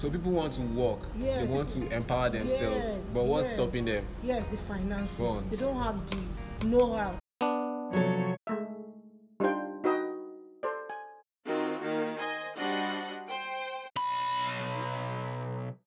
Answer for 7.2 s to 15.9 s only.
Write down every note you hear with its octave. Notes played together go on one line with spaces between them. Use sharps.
B3 D4
C3 F3 F#3 A4 C#5
G#3 A3 E5
G3 D4 D#4 F4 C5 G5
D#4 F#4 B4 D#5 G5
A4 C5 D5
G#5
D#3 C4 F4 F#4
D#3 A#3
C5 D#5 G#5
G3 D4 F#4 C5 D#5 F#5
C5 G5
B1 B5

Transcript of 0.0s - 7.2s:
So people want to work. Yes. They want to empower themselves. Yes, but what's yes. stopping them? Yes, the finances. Funds. They don't have the know-how.